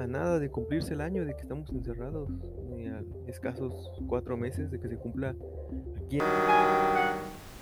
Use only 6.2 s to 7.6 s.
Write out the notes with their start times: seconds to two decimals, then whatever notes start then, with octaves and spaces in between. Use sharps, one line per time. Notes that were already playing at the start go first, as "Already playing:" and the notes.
Already playing: G2 D#3 F#3
6.48 G#5
6.94 F#5